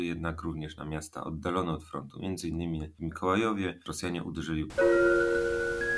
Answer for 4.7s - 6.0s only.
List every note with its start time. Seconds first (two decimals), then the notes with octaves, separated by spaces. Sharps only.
4.78 F4 A#4 C#5 F#6
4.92 F6
5.06 F6
5.20 F#6
5.35 F#6
5.81 G#6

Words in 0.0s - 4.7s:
jednak również na miasta oddalone od frontu, m.in. w Mikołajowie Rosjanie uderzyli w